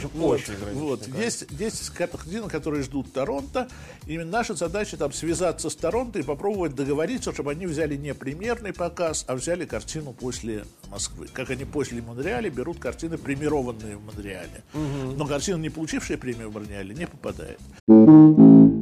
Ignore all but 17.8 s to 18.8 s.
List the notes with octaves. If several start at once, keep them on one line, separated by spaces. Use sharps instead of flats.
A2
D#3
A1